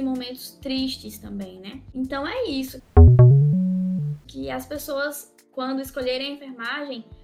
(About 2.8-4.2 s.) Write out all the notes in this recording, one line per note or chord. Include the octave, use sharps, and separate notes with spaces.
E2
B2
B2
C#3
D3
F#3
D3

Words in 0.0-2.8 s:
momentos tristes também, né? Então é isso